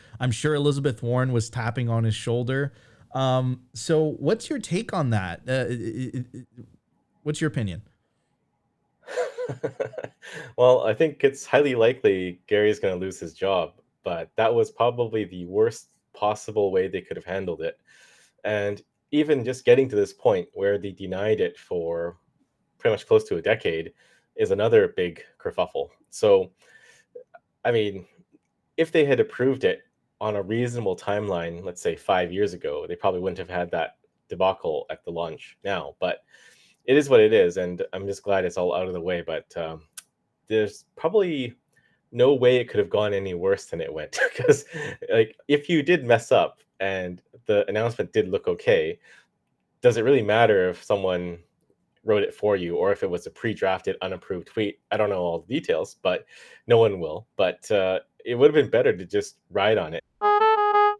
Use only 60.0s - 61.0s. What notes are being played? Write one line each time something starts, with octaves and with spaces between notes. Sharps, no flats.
G#4
A4
G#4
G#4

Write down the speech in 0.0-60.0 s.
I'm sure Elizabeth Warren was tapping on his shoulder. Um, so, what's your take on that? Uh, what's your opinion? well, I think it's highly likely Gary's going to lose his job, but that was probably the worst possible way they could have handled it. And even just getting to this point where they denied it for pretty much close to a decade is another big kerfuffle. So, I mean, if they had approved it on a reasonable timeline, let's say five years ago, they probably wouldn't have had that debacle at the launch now. But it is what it is, and I'm just glad it's all out of the way. But um, there's probably no way it could have gone any worse than it went because, like, if you did mess up and the announcement did look okay, does it really matter if someone wrote it for you or if it was a pre-drafted unapproved tweet i don't know all the details but no one will but uh, it would have been better to just ride on it